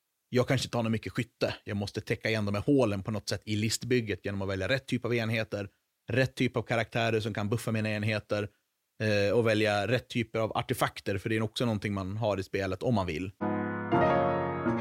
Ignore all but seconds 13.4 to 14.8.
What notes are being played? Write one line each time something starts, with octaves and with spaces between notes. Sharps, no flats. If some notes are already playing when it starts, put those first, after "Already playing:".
Already playing: G#2 F3 G#3 B3
F#2 C#3 F3 A#3 F5
D#5
C#5 F5
A#2